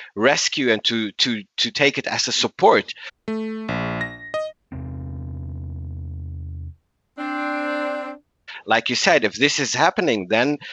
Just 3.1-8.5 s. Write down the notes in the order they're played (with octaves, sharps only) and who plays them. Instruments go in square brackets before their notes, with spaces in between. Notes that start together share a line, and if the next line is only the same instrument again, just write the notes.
[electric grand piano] A3
A#1
A#6
D#5
[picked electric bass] E2 C3 C4
[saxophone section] C4 D4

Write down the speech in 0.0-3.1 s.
rescue and to to to take it as a support.